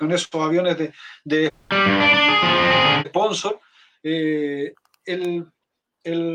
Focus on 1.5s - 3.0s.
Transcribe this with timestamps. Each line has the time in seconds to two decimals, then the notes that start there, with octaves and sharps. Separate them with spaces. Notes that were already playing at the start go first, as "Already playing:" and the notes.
1.72 G3
1.86 G2
2.00 D4
2.14 D4
2.29 G#4
2.43 F3
2.56 C4
2.70 G#4
2.85 D3